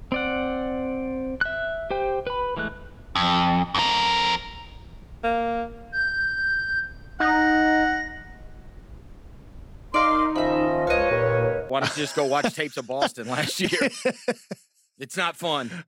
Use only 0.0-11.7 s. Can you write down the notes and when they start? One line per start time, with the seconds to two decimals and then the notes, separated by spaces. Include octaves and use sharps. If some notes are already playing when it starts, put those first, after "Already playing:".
0.12 C4 D5 F#5
1.41 E5 F#6
1.90 G4 C5 G5
2.27 B4 B5
2.57 E3 G#3 A3 F#6
3.16 F2
3.75 F2 A#4
5.23 A#3
5.92 G6
7.20 D#4 F#5 A#6
9.94 D#4 A#4 D5 D#5 F5 C6
10.36 D#3 F3 C#4 D#5 E5 B5
10.87 C#2 B4 C#5 D#5 F5
11.10 D#2 A#2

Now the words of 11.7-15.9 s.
why don't you just go watch tapes of Boston last year? it's not fun.